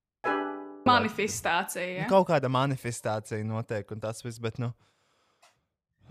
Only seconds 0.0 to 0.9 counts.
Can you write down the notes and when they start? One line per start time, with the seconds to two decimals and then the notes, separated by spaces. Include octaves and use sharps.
0.24 D4 G4 G#4 B4 E5 G#5